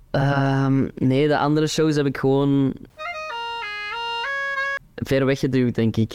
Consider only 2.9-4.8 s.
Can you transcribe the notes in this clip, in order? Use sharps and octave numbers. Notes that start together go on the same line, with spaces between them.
D#5
F5
D#5
A#4
G#4
A#4
C#5
C#5